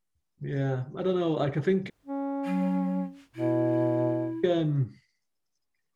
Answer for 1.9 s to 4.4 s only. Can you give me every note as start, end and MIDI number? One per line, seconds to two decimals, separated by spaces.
2.06 3.22 61
2.45 3.01 54
3.36 4.39 47
3.36 4.40 64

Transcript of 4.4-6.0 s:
um